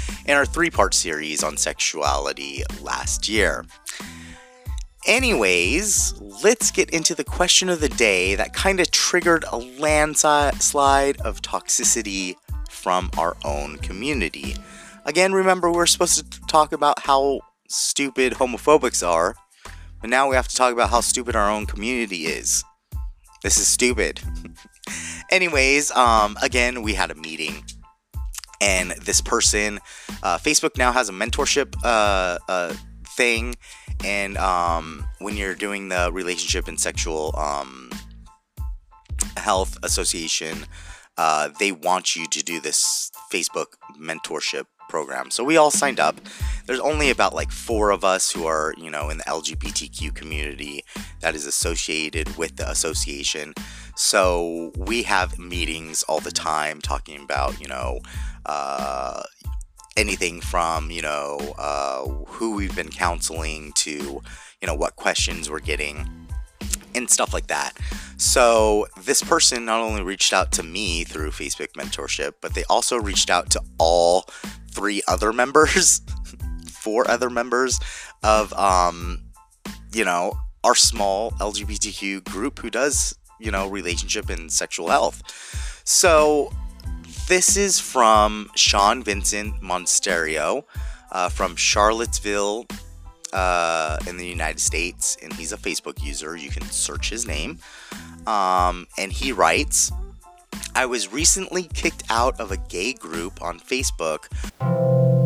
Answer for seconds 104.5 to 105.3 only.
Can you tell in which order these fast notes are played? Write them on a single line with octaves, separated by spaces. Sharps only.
C3 F3 E3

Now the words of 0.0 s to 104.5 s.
in our three part series on sexuality last year. Anyways, let's get into the question of the day that kind of triggered a landslide of toxicity from our own community. Again, remember, we're supposed to talk about how stupid homophobics are, but now we have to talk about how stupid our own community is. This is stupid. Anyways, um, again, we had a meeting and this person, uh, Facebook now has a mentorship uh, uh, thing, and um, when you're doing the relationship and sexual um, health association, uh, they want you to do this Facebook mentorship program. So we all signed up. There's only about like four of us who are, you know, in the LGBTQ community that is associated with the association. So we have meetings all the time talking about, you know, uh, anything from, you know, uh, who we've been counseling to, you know, what questions we're getting and stuff like that. So, this person not only reached out to me through Facebook mentorship, but they also reached out to all three other members, four other members of, um, you know, our small LGBTQ group who does, you know, relationship and sexual health. So, this is from Sean Vincent Monsterio uh, from Charlottesville, uh, in the United States, and he's a Facebook user. You can search his name. Um, and he writes I was recently kicked out of a gay group on Facebook